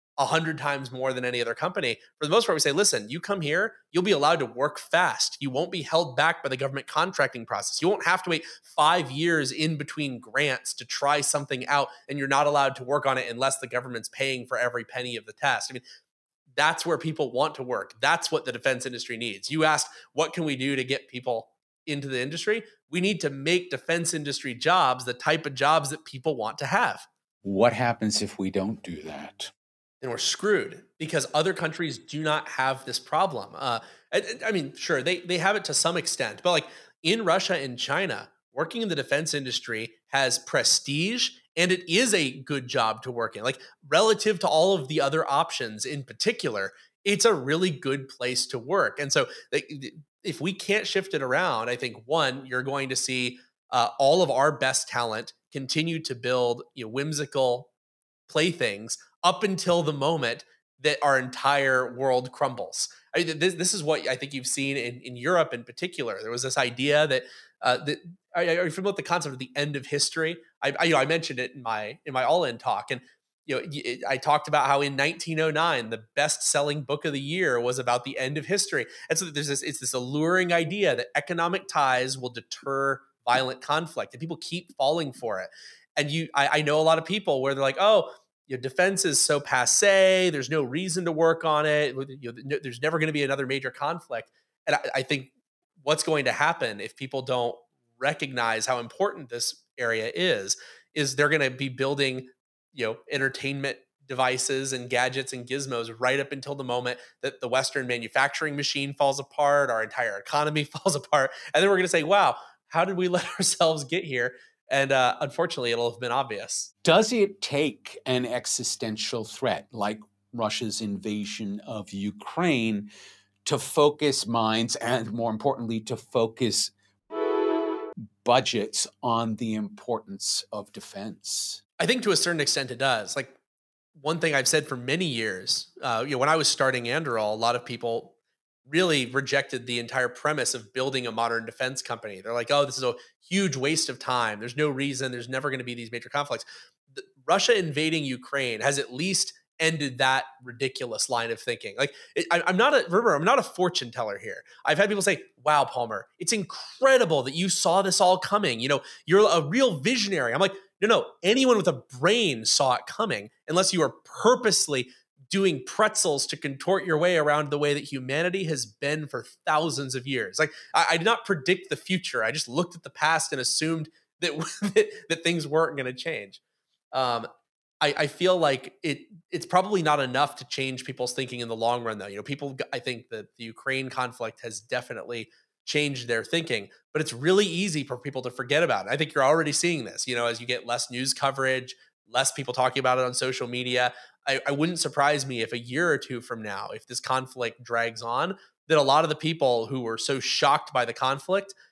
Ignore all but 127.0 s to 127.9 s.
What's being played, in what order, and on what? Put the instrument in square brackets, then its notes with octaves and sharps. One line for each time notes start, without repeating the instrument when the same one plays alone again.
[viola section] E4 F#4 G#4 A4 B4